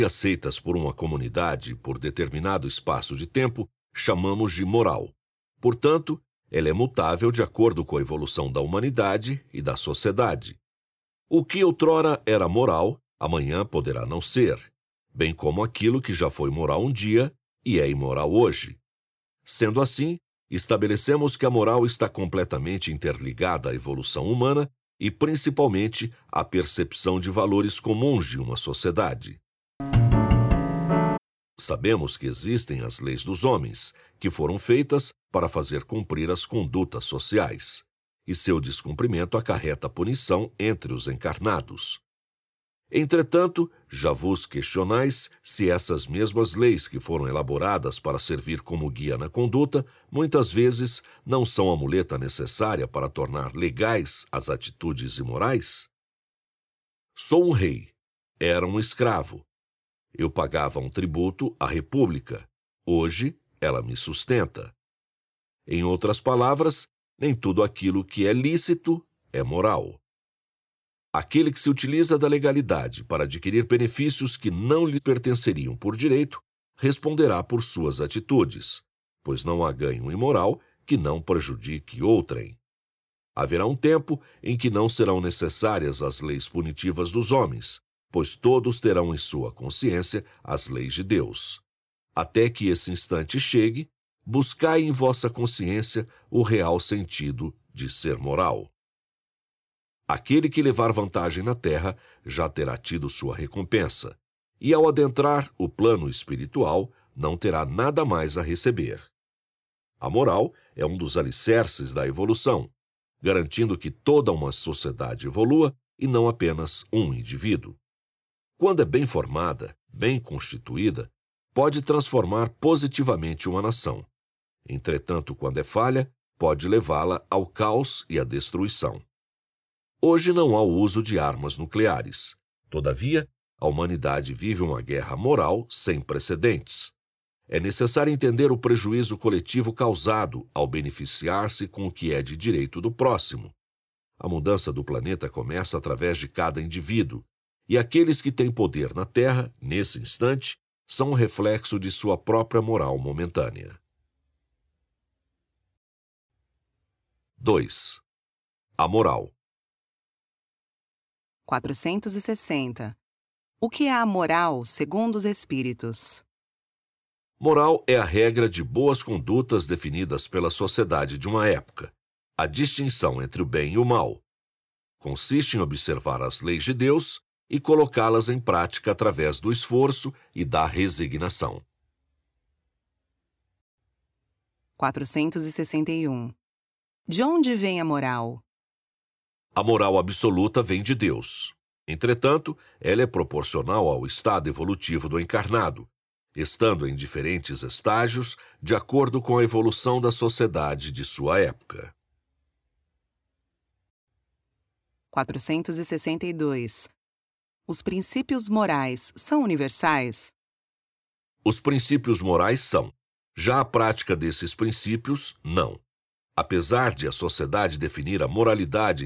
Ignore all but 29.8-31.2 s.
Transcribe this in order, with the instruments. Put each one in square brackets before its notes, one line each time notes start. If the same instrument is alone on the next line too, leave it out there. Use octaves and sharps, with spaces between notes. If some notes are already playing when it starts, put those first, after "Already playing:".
Already playing: [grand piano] C#3
[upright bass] A#2
[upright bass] A2 [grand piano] F#3 A3 D4
[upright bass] A#2
[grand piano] C#3 [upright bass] E3
[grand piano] F#3 A3 D4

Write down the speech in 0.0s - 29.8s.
e aceitas por uma comunidade por determinado espaço de tempo chamamos de moral. Portanto, ela é mutável de acordo com a evolução da humanidade e da sociedade. O que outrora era moral, amanhã poderá não ser, bem como aquilo que já foi moral um dia e é imoral hoje. Sendo assim, estabelecemos que a moral está completamente interligada à evolução humana e principalmente a percepção de valores comuns de uma sociedade.